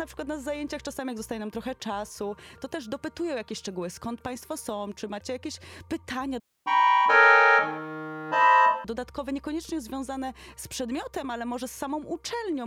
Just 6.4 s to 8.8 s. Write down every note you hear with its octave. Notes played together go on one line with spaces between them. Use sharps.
G5 A#5 B5 C#6
A4 A#4 C#5 D#5 G5 G#5
D#3
C5 D#5 E5 A5 B5